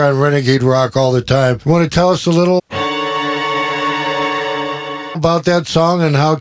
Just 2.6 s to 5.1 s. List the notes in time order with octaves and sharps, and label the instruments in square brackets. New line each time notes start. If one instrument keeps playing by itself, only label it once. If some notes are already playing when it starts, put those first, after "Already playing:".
[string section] D3 D#3 C#5 F#5 A#5 A6